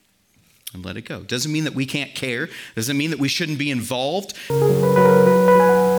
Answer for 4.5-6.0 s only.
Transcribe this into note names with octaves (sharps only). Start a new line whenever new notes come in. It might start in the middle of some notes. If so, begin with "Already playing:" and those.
Already playing: C#3 A#4
G#4
F#3
B4
F#3 B4
A#4
F#3 B4
B4
F#3 G#5
F#5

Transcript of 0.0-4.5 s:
And let it go. Doesn't mean that we can't care. Doesn't mean that we shouldn't be involved.